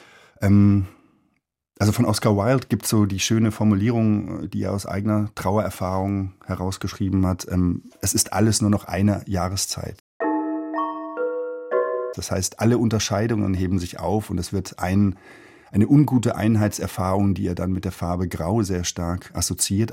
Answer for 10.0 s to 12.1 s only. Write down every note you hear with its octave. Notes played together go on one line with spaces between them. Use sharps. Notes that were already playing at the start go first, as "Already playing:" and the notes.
D#4 G4 A#4 E5
E5 A#5 C#6
A#4 B4
F#4 G4 B4 C#5 D#5